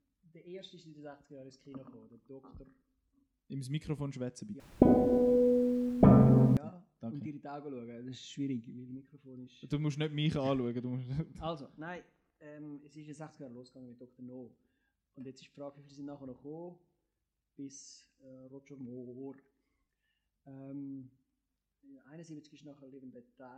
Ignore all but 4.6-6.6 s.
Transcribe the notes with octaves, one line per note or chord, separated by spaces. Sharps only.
B3
C3 G3 A3 B3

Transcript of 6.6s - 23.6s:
Ja, Danke. und dir in die Augen schauen. Das ist schwierig, weil das Mikrofon ist. Du musst nicht mich anschauen. Du musst Also, nein, ähm, es ist in den 60er Jahren losgegangen mit Dr. No. Und jetzt ist die Frage, wie viele sind nachher noch gekommen, bis äh, Roger Moore. Ähm, ja, 71 war nachher Living Dead